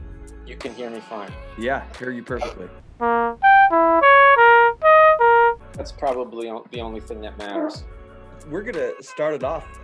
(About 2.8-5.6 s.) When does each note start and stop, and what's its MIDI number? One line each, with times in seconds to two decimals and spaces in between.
3.01 3.30 58
3.43 3.66 79
3.71 3.98 64
4.02 4.36 73
4.37 4.68 70
4.84 5.14 75
5.20 5.49 70